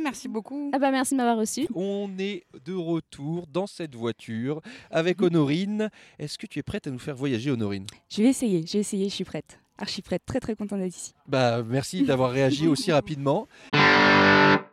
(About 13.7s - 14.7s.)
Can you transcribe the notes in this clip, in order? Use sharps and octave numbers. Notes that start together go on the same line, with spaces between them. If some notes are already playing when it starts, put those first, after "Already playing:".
D3 G3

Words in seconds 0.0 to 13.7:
Merci beaucoup. Ah bah, merci de m'avoir reçu. On est de retour dans cette voiture avec Honorine. Est-ce que tu es prête à nous faire voyager, Honorine? Je vais essayer, je vais essayer, je suis prête. Archi prête, très très contente d'être ici. Bah, merci d'avoir réagi aussi rapidement.